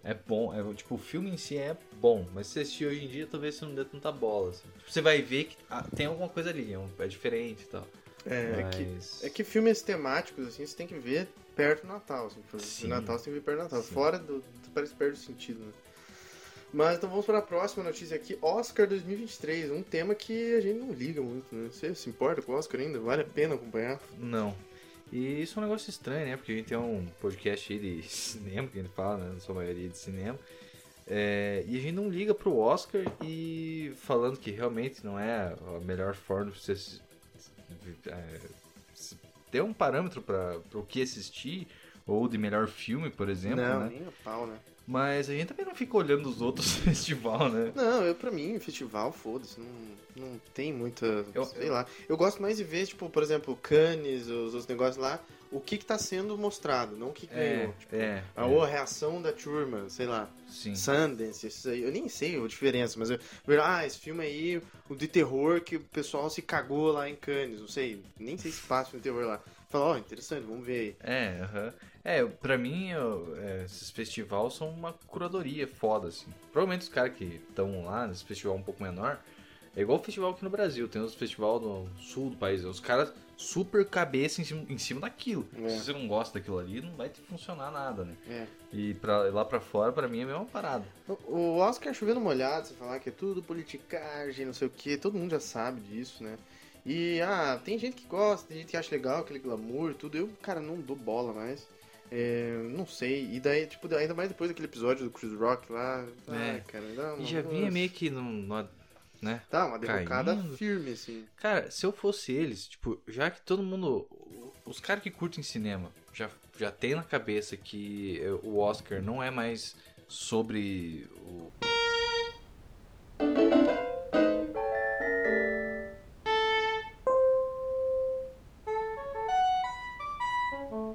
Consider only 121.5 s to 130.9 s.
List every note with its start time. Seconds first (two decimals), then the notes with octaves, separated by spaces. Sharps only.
121.62 A#4
123.20 B3 D4 A4
123.35 C#4 E4 A4
123.51 C4 D4 E4
123.67 B4 C5 F5
124.13 A3 D#4 B4 C5
124.55 A4 C#5 G5 A5
124.72 E5 A6
125.00 C#4 A#4 E5 A#6
125.25 A3 G4 A4 D5 A6 B6
126.26 A4
127.07 C5
128.67 A4
128.97 C#5
129.14 A4
129.28 F#5
129.64 B5
130.00 D6
130.20 B5
130.51 C#4
130.71 A3